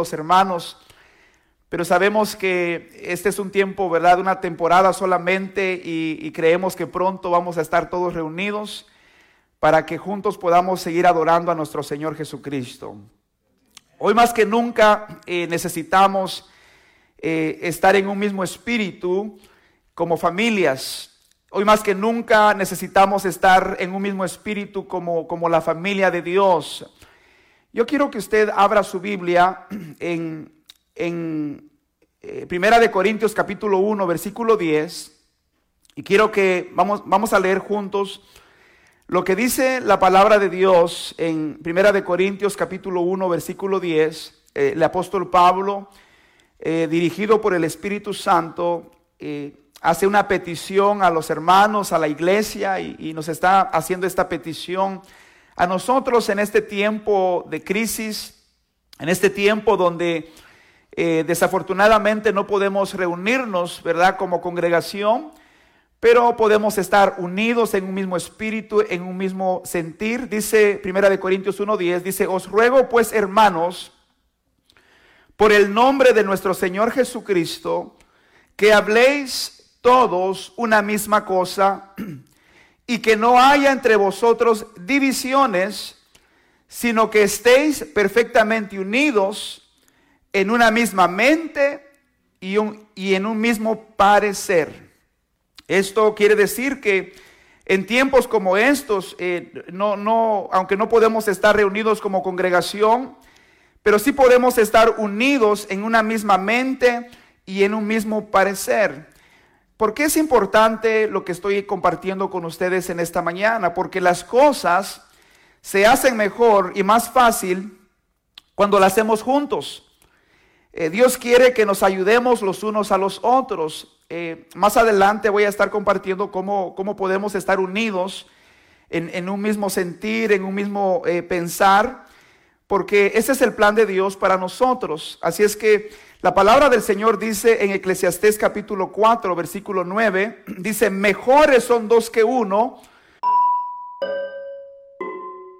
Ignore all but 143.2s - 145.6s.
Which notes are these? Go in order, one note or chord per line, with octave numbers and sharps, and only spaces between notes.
B5
C#5
F#4